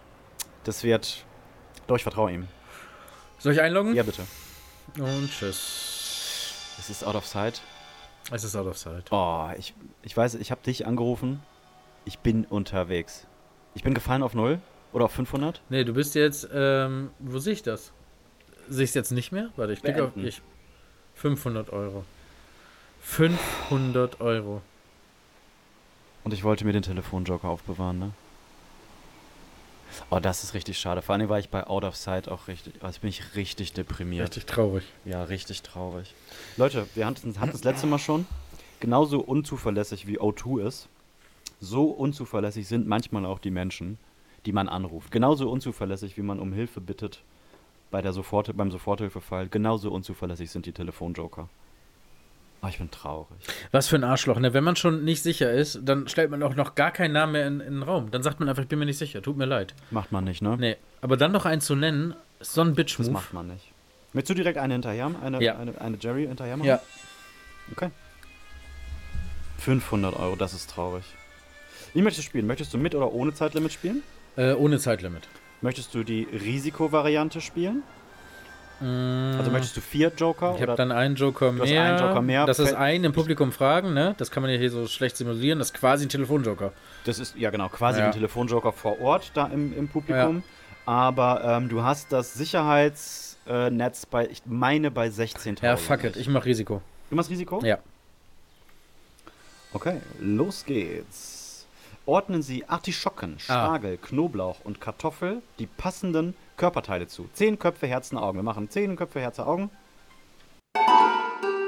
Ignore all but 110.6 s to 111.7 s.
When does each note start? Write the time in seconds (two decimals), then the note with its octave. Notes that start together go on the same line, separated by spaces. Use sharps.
110.75 F#5 A5
110.88 D#4 F#4 A5 B5
111.00 A#4
111.43 G4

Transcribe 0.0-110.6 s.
Das wird. Doch, ich vertraue ihm. Soll ich einloggen? Ja, bitte. Und tschüss. Es ist Out of Sight. Es ist out of sight. Oh, ich, ich weiß, ich habe dich angerufen. Ich bin unterwegs. Ich bin gefallen auf 0 oder auf 500? Nee, du bist jetzt, ähm, wo sehe ich das? Sehe ich es jetzt nicht mehr? Warte, ich klicke auf, ich, 500 Euro. 500 Euro. Und ich wollte mir den Telefonjoker aufbewahren, ne? Oh, das ist richtig schade. Vor allem war ich bei Out of Sight auch richtig. Also bin ich richtig deprimiert. Richtig traurig. Ja, richtig traurig. Leute, wir hatten das letzte Mal schon. Genauso unzuverlässig wie O2 ist, so unzuverlässig sind manchmal auch die Menschen, die man anruft. Genauso unzuverlässig, wie man um Hilfe bittet bei der Sofort beim Soforthilfefall. Genauso unzuverlässig sind die Telefonjoker. Oh, ich bin traurig. Was für ein Arschloch, ne? Wenn man schon nicht sicher ist, dann stellt man auch noch gar keinen Namen mehr in, in den Raum. Dann sagt man einfach, ich bin mir nicht sicher, tut mir leid. Macht man nicht, ne? Nee, aber dann noch einen zu nennen, ist so ein Das Bitch-Move. macht man nicht. Willst du direkt eine hinterher? Eine, Ja. eine, eine Jerry hinterher machen? Ja, Okay. 500 Euro, das ist traurig. Wie möchtest du spielen? Möchtest du mit oder ohne Zeitlimit spielen? äh, ohne Zeitlimit. Möchtest du die Risikovariante spielen? Also möchtest du vier Joker? Mm. Ich habe dann einen Joker Du hast mehr. einen Joker mehr. Das ist ein im Publikum fragen, ne? Das kann man ja hier so schlecht simulieren. Das ist quasi ein Telefonjoker. das ist, ja genau, quasi Ja. ein Telefonjoker vor Ort da im, im Publikum. Aber ähm, du hast das Sicherheitsnetz bei, ich meine, bei 16.000. Ja, fuck it, ich mach Risiko. Du machst Risiko? Ja. Okay, los geht's. Ordnen Sie Artischocken, Ah. Spargel, Knoblauch und Kartoffel die passenden Körperteile zu. Zehn Köpfe, Herzen, Augen. Wir machen zehn Köpfe, Herzen, Augen.